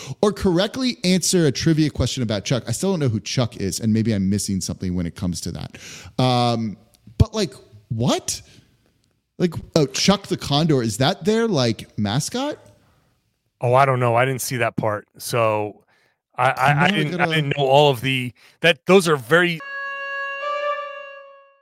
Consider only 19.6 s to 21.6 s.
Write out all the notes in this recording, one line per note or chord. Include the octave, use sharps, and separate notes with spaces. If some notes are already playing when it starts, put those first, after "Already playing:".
Already playing: C#5
D5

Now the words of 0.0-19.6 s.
or correctly answer a trivia question about Chuck. I still don't know who Chuck is, and maybe I'm missing something when it comes to that. Um, but like, what? Like, oh, Chuck the Condor is that their like mascot? Oh, I don't know. I didn't see that part. So I, I, I didn't I gotta- didn't know all of the that those are very